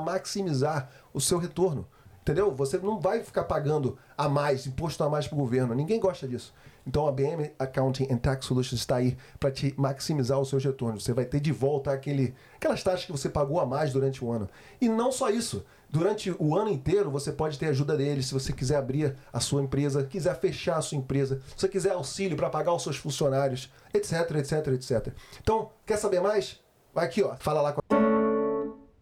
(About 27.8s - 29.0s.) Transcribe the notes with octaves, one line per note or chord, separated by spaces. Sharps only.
D2 A3 C#4 D4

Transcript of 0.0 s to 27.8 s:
maximizar o seu retorno. Entendeu? Você não vai ficar pagando a mais, imposto a mais pro governo. Ninguém gosta disso. Então a BM Accounting and Tax Solutions está aí para te maximizar os seus retornos. Você vai ter de volta aquele, aquelas taxas que você pagou a mais durante o ano. E não só isso. Durante o ano inteiro você pode ter ajuda deles se você quiser abrir a sua empresa, quiser fechar a sua empresa, se você quiser auxílio para pagar os seus funcionários, etc, etc, etc. Então, quer saber mais? Vai aqui, ó. Fala lá com